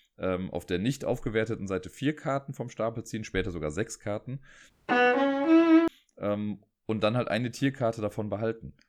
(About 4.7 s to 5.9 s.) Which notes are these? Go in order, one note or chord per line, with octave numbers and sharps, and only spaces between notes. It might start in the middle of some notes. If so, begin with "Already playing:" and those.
B3
C#4
E4